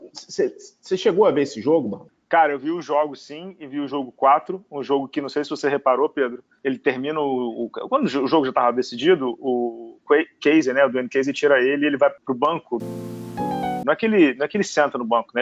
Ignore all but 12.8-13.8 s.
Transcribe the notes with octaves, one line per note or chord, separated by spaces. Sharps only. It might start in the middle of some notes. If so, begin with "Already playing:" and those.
Already playing: A#2 F3 A3 C4
D3 F#3 B3 G#5
G5
F#5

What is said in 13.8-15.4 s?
Não é que ele, não é que ele senta no banco, né?